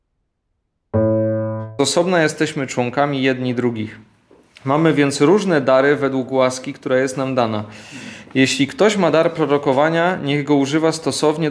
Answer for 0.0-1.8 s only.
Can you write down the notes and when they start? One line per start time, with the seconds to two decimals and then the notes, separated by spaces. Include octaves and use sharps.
0.94 A2